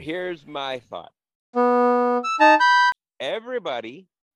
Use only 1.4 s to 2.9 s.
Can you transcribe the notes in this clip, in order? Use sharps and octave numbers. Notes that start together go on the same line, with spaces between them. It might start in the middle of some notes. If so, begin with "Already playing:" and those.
B3
E6
D#4 A5 A#5
B5 G6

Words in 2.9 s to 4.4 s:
everybody